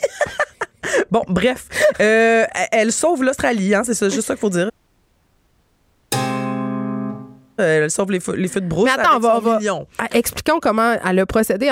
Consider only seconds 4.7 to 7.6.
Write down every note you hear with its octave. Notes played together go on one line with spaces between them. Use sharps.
C3 G#3